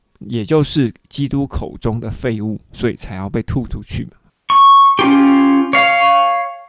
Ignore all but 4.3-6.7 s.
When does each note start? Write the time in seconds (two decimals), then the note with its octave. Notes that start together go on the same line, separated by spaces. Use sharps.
4.50 C#6
4.99 C#4 F4 G4
5.73 C#5 F5